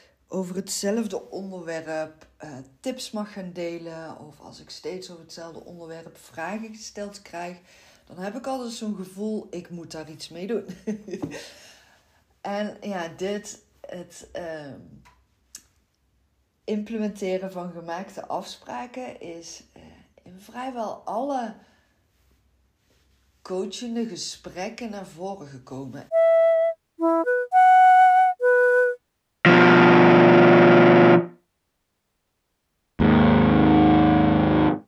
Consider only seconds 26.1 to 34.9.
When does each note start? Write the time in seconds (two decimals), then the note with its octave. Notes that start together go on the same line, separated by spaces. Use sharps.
26.11 E5
27.00 E4
27.25 B4
27.53 F#5
28.41 B4
29.46 B2 F3
33.00 D#2 G#2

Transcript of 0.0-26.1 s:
over hetzelfde onderwerp tips mag gaan delen. Of als ik steeds over hetzelfde onderwerp vragen gesteld krijg. Dan heb ik altijd zo'n gevoel, ik moet daar iets mee doen. en ja, dit, het ehm, implementeren van gemaakte afspraken is uh, in vrijwel alle coachende gesprekken naar voren gekomen.